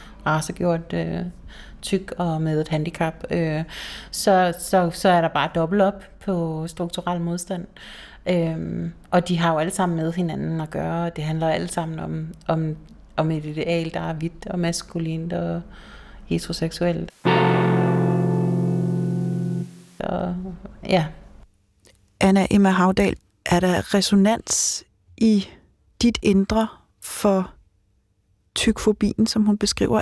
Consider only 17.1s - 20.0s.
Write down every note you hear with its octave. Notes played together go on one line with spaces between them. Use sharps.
C3 F3 F#4 A4 A#5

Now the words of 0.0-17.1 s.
racegjort øh, tyk og med et handicap, øh, så, så, så er der bare dobbelt op på strukturel modstand. Øh, og de har jo alle sammen med hinanden at gøre, det handler alle sammen om, om, om et ideal, der er hvidt og maskulint og heteroseksuelt.